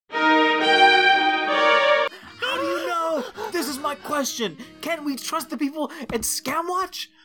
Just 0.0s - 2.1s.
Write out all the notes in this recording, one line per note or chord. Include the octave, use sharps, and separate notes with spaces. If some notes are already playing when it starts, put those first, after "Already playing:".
D#4 A#4
F#4 G5
D#4
A#4 C#5 D5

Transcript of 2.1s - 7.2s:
How do you know? This is my question. Can we trust the people at Scam Watch?